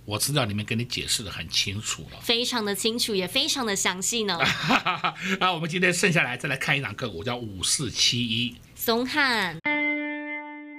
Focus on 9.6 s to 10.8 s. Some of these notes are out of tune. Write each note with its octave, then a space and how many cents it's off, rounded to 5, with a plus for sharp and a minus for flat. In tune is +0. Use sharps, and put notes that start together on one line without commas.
D4 +15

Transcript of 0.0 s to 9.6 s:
我资料里面给你解释的很清楚了，非常的清楚，也非常的详细呢。那我们今天剩下来再来看一档个股，叫五四七一松汉。